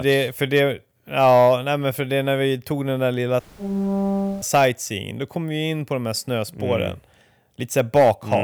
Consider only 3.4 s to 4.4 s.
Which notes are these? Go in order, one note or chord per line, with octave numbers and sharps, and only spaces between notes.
G3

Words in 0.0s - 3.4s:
För det, för det, ja, nej men för det när vi tog den där lilla